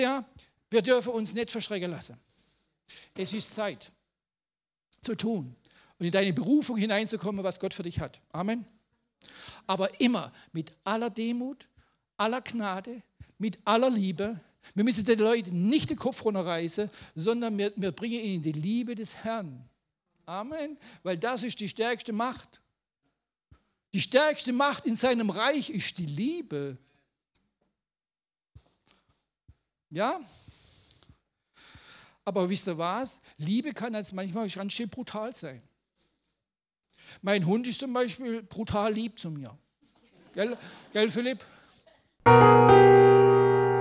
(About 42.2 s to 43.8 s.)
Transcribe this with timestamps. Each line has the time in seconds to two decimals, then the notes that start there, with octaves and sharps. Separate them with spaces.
42.26 B2 A#4
42.41 G#4
42.69 G4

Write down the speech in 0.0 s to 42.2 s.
ihr, wir dürfen uns nicht verschrecken lassen. Es ist Zeit zu tun und in deine Berufung hineinzukommen, was Gott für dich hat. Amen. Aber immer mit aller Demut, aller Gnade, mit aller Liebe. Wir müssen den Leuten nicht den Kopf runterreißen, sondern wir, wir bringen ihnen die Liebe des Herrn. Amen. Weil das ist die stärkste Macht. Die stärkste Macht in seinem Reich ist die Liebe. Ja? Aber wisst ihr was? Liebe kann als manchmal ganz schön brutal sein. Mein Hund ist zum Beispiel brutal lieb zu mir. Gell, Gell Philipp?